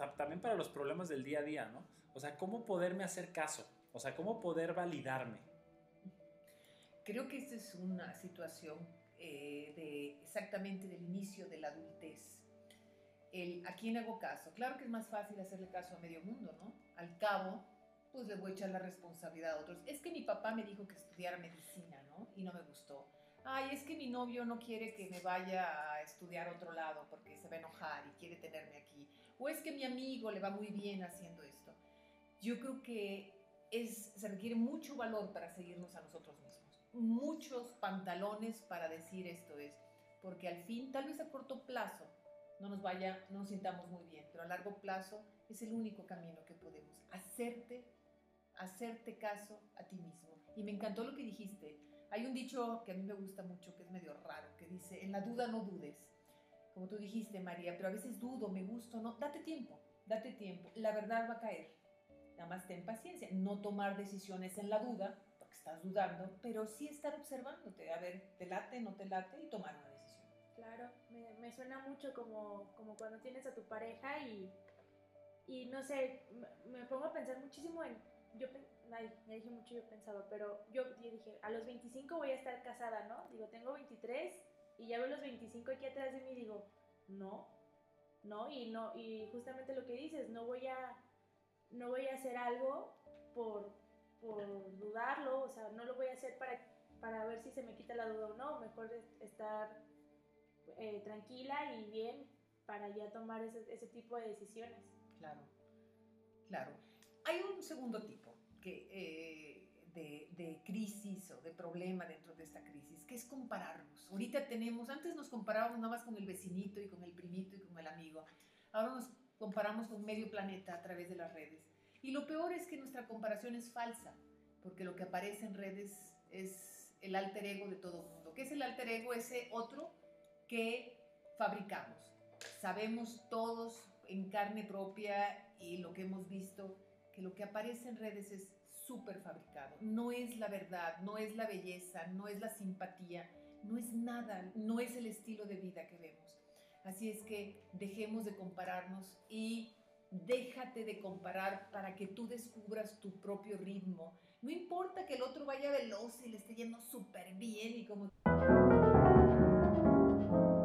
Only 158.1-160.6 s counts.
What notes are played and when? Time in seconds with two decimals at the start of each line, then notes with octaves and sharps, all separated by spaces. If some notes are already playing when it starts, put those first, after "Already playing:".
158.26 E2 B4
158.41 C5
158.48 B2 F#3 A3 C4
158.56 B4
158.70 E1 A#4
158.82 A4
158.94 D2 C3 G4
159.05 F#4
159.16 D#2
159.39 D#3 F#3
159.62 G#2 F4
159.73 E4
159.84 E3 G3 A#3 C#4 F4
159.95 G4
160.07 G#2
160.29 F3 A3 C4 D#4